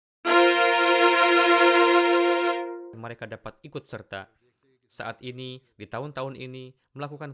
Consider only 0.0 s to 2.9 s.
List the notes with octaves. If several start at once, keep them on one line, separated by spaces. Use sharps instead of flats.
F4 A#4 C5